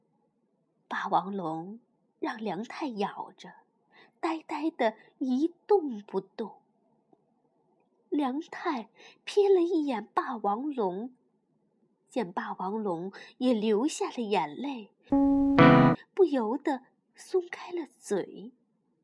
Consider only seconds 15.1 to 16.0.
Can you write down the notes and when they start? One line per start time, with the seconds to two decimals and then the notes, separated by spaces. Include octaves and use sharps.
15.12 C#4
15.59 C#3 E3 G#3 B3 C4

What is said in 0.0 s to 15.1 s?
霸王龙让梁太咬着，呆呆的一动不动。梁太瞥了一眼霸王龙，见霸王龙也流下了眼泪，